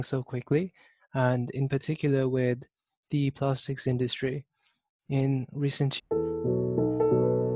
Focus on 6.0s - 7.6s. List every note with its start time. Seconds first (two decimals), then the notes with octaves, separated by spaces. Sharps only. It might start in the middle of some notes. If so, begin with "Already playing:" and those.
6.11 E2 A4
6.44 B2 F#3
6.78 B1 A4
7.00 A4
7.11 B2 F#3
7.22 B4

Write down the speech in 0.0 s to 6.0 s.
so quickly, and in particular with the plastics industry. In recent